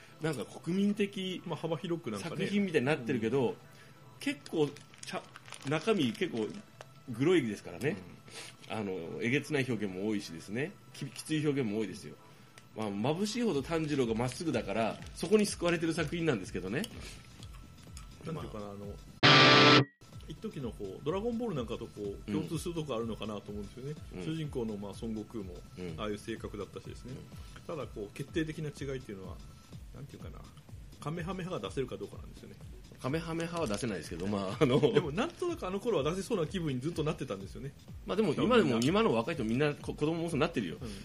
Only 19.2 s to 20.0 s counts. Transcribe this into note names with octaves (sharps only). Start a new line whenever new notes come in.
C2 D3